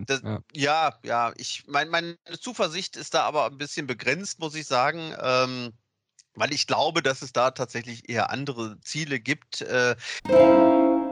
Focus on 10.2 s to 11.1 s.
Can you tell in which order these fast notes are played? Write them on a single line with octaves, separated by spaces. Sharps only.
D#4 C5 E4 C#4 F5